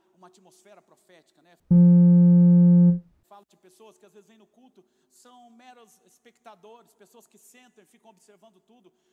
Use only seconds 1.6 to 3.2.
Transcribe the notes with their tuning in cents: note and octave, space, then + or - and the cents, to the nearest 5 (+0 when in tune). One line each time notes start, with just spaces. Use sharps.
F3 +5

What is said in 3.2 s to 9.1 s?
Falo de pessoas que às vezes vêm no culto, são meros espectadores, pessoas que sentam e ficam observando tudo,